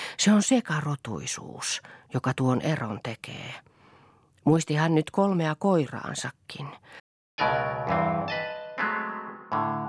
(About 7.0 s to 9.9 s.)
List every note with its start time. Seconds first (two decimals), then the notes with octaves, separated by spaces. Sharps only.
7.38 C#2 B2 F#3 A#4 D5 G#5
7.87 E2 G2 E3 C4
8.28 B4 D#5 A5
8.78 F#3 G#3 A3 B3 C4
9.52 A2 D3